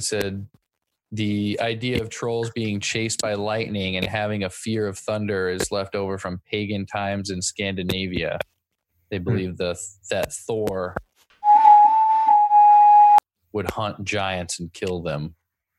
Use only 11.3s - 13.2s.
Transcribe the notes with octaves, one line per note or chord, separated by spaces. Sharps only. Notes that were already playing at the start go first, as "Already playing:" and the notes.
G#5
A5
G#5
A5
A5
G#5
G#5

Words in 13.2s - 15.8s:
would hunt giants and kill them